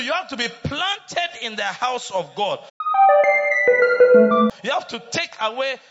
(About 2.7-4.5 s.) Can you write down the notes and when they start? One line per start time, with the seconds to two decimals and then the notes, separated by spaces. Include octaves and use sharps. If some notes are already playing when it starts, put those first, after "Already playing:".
2.80 D#6
2.94 G5
3.09 D5
3.24 C7
3.51 B6
3.68 B4
3.82 F6
4.00 B4
4.14 A3
4.31 D6